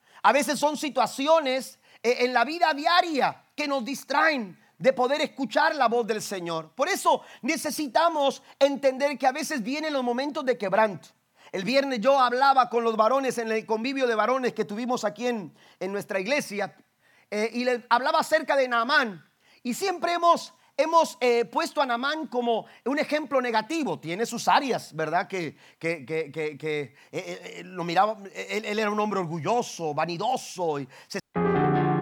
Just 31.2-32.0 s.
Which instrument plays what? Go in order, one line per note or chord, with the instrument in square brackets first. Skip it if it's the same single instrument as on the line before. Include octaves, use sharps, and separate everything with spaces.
[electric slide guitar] F2 [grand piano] G#4
[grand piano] G4
[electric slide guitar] D3 [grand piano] F#4
[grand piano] G4
[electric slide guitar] F3